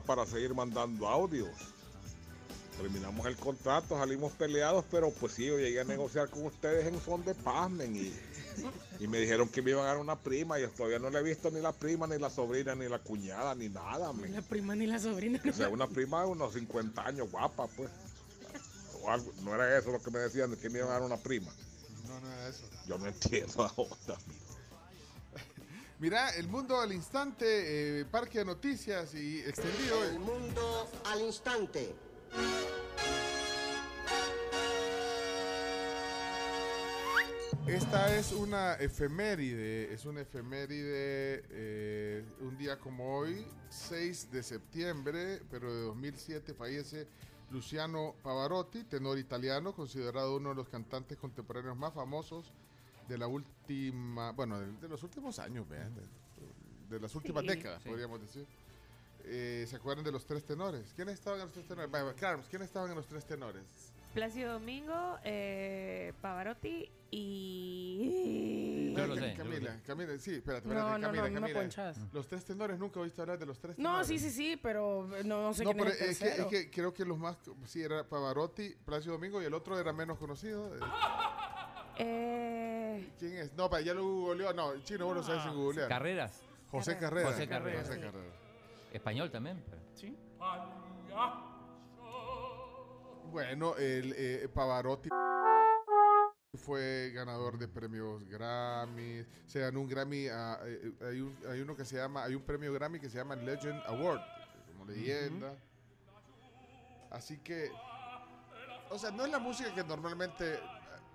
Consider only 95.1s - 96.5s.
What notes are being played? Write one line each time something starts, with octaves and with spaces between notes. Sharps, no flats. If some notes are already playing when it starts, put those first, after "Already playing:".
Already playing: C4 F#4
A4
G#4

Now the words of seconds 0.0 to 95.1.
para seguir mandando audios. Terminamos el contrato, salimos peleados, pero pues sí, yo llegué a negociar con ustedes en son de paz, men. Y, y me dijeron que me iban a dar una prima. Y todavía no le he visto ni la prima, ni la sobrina, ni la cuñada, ni nada, Ni la prima ni la sobrina. O sea, una prima de unos 50 años, guapa, pues. O algo. No era eso lo que me decían, que me iban a dar una prima. No, no era eso. Yo no entiendo ahora. Mira, el mundo al instante, eh, parque de noticias y extendido. El mundo al instante. Esta es una efeméride, es una efeméride, eh, un día como hoy, 6 de septiembre, pero de 2007 fallece Luciano Pavarotti, tenor italiano, considerado uno de los cantantes contemporáneos más famosos de la última, bueno, de, de los últimos años, de, de las últimas Sí. décadas, Sí. podríamos decir. Eh, ¿Se acuerdan de los tres tenores? ¿Quiénes estaban en los tres tenores? Carlos, ¿quiénes estaban en los tres tenores? Plácido Domingo, eh, Pavarotti y... Yo lo sé, yo lo Camila. Camila, sí, espérate, No, espérate, no, Camila, no, no me Camila. ponchas. Los tres tenores, nunca oíste hablar de los tres No, tenores. sí, sí, sí, pero no, no sé No, quién pero es el es que, tercero. es que creo que los más, sí, era Pavarotti, Plácido Domingo y el otro era menos conocido. Eh, Eh, ¿Quién es? No, para ya lo googleó, no, chino, vos lo sabes sin googlear. Carreras. José Carrera. José Carrera. José sí. Español también. pero- Sí. Bueno, el eh, Pavarotti